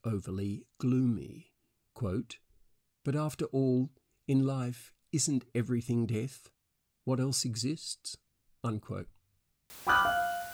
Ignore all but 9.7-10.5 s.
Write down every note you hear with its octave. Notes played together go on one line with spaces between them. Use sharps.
G5 B5 D6 D#6 F6 F#6
F5